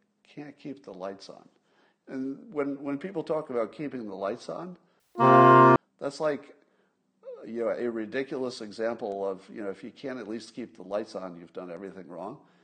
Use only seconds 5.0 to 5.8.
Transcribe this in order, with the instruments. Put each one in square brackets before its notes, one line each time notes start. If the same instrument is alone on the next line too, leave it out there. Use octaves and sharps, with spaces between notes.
[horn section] C3 A#3 F4